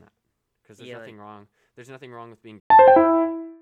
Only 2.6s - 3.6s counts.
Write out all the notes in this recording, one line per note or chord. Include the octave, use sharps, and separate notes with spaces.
A5
C5
G5
E4